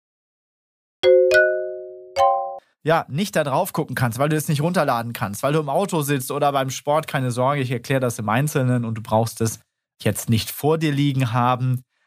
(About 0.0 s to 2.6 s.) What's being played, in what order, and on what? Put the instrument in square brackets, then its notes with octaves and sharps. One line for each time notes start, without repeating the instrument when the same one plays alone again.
[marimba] F#4 C5
D#5 F#6
C#5 F5 G5 C6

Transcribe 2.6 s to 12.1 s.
ja nicht da drauf gucken kannst, weil du es nicht runterladen kannst, weil du im Auto sitzt oder beim Sport, keine Sorge, ich erkläre das im Einzelnen und du brauchst es jetzt nicht vor dir liegen haben,